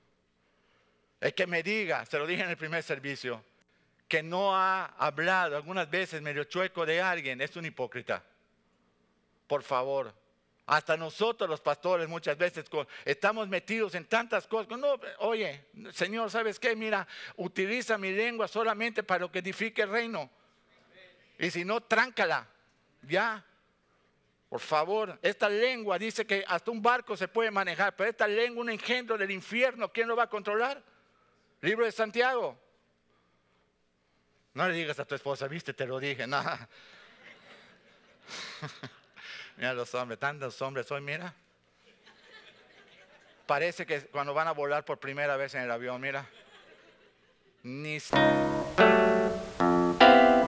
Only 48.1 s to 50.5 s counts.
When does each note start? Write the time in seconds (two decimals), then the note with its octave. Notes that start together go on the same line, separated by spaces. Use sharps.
48.13 C#2 D#4
48.78 F#3 G3 A3
49.60 F2
50.00 B3 C4 E4 G4 F5